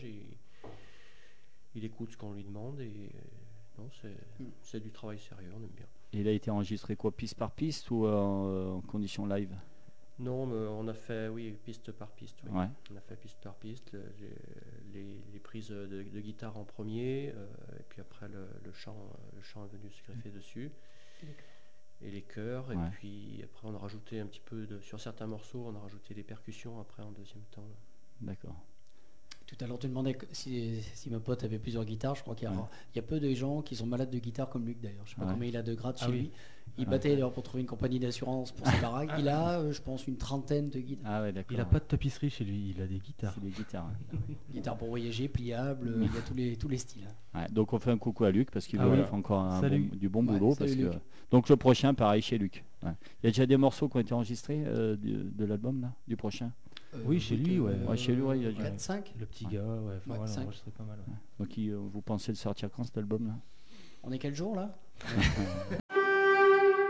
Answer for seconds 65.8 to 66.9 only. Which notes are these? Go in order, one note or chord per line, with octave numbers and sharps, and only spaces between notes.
G4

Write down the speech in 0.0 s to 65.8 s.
Et il écoute ce qu'on lui demande. Et euh, non, c'est Mm. c'est du travail sérieux. On aime bien. Il a été enregistré quoi, piste par piste ou euh, en condition live? Non, mais on a fait, oui, piste par piste. oui. Ouais. On a fait piste par piste, le- les, les- les prises de, de guitare en premier, euh, et puis après le, le chant, le chant est venu se greffer dessus, et les chœurs, et Ouais. puis après on a rajouté un petit peu de, sur certains morceaux, on a rajouté les percussions après en deuxième temps. D'accord. Tout à l'heure, tu demandais que- si, si ma pote avait plusieurs guitares. Je crois qu'il y, a- Ouais. il y a peu de gens qui sont malades de guitare comme Luc d'ailleurs. Je sais pas Ouais. combien il a de grades Ah chez oui. lui. Il battait d'ailleurs pour trouver une compagnie d'assurance pour sa baraque. Il a, euh, je pense, une trentaine de guitares. Ah ouais, d'accord. Il a pas de tapisserie chez lui, il a des guitares. C'est des guitares. ouais. Guitare pour voyager, pliable, euh, il y a tous les, tous les styles. hein. Ouais, donc on fait un coucou à Luc parce qu'il Ah veut encore un bon- du bon boulot. Parce que... Donc le prochain, pareil chez Luc. Ouais. Il y a déjà des morceaux qui ont été enregistrés euh, du- de l'album là, du prochain? Euh, Oui, chez lui, ouais. Ouais, chez lui, ouais, il y a du- 4, 5 Le petit gars, ouais, enfin, Ouais, voilà, pas mal. ouais. Donc il- euh, vous pensez le sortir quand cet album là On est quel jour là